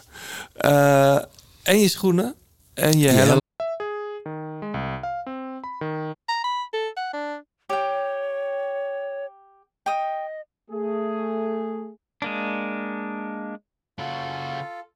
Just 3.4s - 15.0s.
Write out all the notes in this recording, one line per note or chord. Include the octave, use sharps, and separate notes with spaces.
E5
G#4
D#3
G#3
C2
F5
C4
B5
D#3
A#5
B5
A4
F#5
D4
G4 C#5 G5
D#5 G5 D#6
A3 G#4
G#3 A#3 D4
C#3 F4 F#4 A4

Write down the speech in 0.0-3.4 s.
Eh, en je schoenen. En je, Je helm.